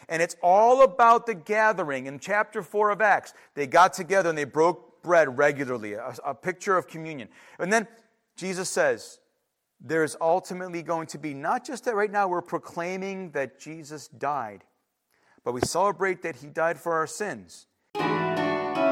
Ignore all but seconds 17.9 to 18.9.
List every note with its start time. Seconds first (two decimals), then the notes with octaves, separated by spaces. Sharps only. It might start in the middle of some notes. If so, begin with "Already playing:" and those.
17.95 G#4
17.99 G#2 E3 A3 D4 F#4
18.37 D4 F#4
18.75 C#4 E4